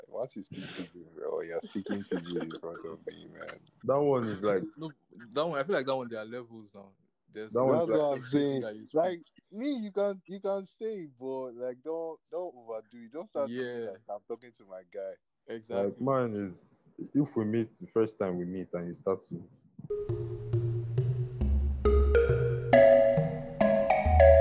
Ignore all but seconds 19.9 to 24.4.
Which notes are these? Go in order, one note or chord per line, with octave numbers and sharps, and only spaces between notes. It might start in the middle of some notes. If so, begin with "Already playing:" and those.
Already playing: G#4
A#2
A#2
B2
C#2
C#2 G#4
A#4
B2
B3 C#5 E5
D#3
G#3 C#5 E5
D#5 F#5
D#2
C#5 E5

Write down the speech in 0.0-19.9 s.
Once you speak pidgin, oh, you're speaking pidgin in front of me, man. That one is like No, that one. I feel like that one. There are levels now. There's That one's That's like- what I'm saying. that you. Like me, you can you can say, but like don't don't overdo it. Don't start Yeah. talking like I'm talking to my guy. exactly. like mine is if we meet the first time we meet and you start to